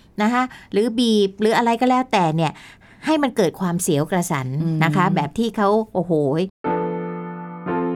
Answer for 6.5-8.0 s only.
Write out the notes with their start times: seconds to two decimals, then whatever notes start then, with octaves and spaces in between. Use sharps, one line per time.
6.64 F3 B3 D4 A4
7.66 F3 C4 F4 A4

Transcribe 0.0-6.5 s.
นะคะหรือบีบหรืออะไรก็แล้วแต่เนี่ยให้มันเกิดความเสียวกระสันอืมนะคะ แบบที่เขาโอ้โห